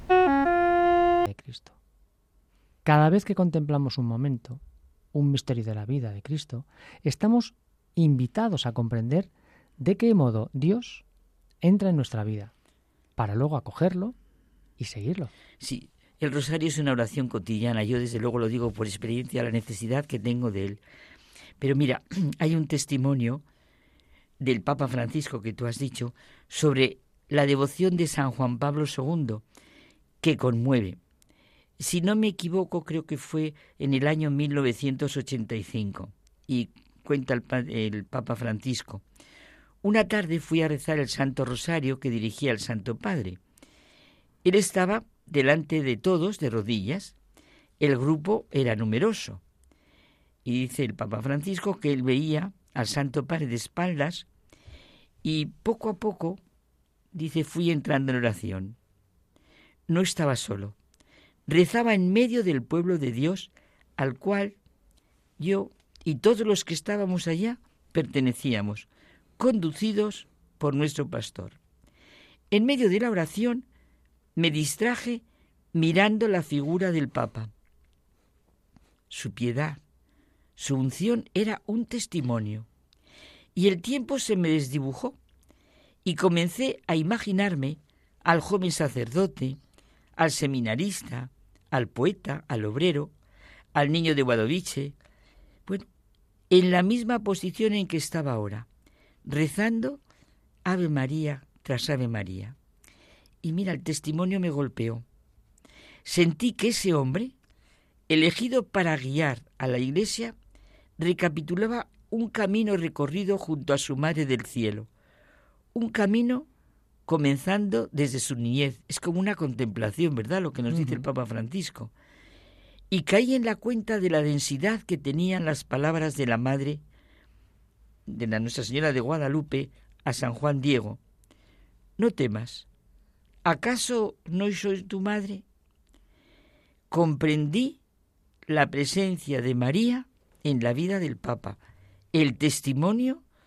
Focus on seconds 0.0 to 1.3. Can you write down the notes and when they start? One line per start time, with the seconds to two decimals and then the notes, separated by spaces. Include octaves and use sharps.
0.10 F#4
0.27 C#4
0.45 F4